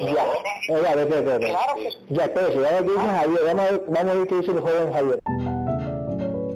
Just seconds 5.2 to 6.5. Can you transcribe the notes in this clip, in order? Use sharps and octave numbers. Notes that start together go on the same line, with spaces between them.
E2 B2 G3 B3 A5
F#5
C#3 E3 A3 E5
D5
A2 F#3 A3 C#4 D5
C#5
B4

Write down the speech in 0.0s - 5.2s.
¿no? Ya, eh, ya, vete, vete, claro que Ya, espérate, vamos a ver qué dice Javier, vamos a ver, vamos a ver qué dice el joven Javier.